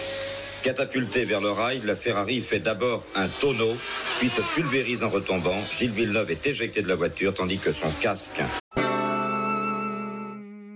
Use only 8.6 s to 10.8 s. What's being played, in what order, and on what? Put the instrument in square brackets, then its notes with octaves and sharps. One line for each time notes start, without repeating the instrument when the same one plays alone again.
[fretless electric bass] C3 [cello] G#3 [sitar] A3 D4 F#4 [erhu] E6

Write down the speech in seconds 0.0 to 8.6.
Catapulté vers le rail, la Ferrari fait d'abord un tonneau, puis se pulvérise en retombant. Gilles Villeneuve est éjecté de la voiture, tandis que son casque